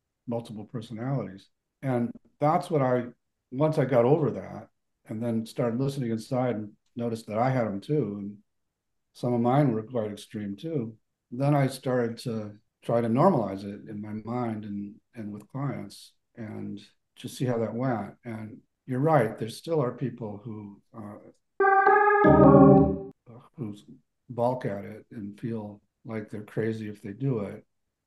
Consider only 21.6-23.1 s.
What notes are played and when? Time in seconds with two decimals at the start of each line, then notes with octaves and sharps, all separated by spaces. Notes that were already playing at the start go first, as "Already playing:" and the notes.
Already playing: G4
21.86 G#4
22.24 D#2 C#3 G3 D#4
22.44 C#4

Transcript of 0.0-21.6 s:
multiple personalities. And that's what i once i got over that and then started listening inside and noticed that I had them too. And some of mine were quite extreme too. Then I started to try to normalize it in my mind and, and with clients and just see how that went. And you're right, there still are people who uh,